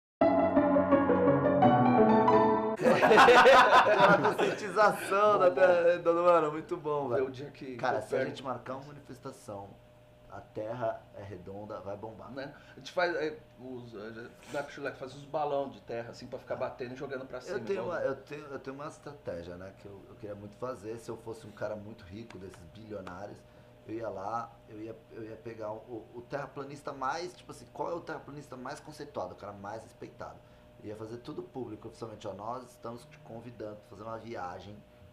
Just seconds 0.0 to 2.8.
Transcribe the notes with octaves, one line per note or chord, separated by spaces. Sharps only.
F#2 E5
E5
F#2 D5
C#5
F#2 C#5
B4
C#3 C#5
D5
B2 F#5
G5
A3
A5
B5
A3 A5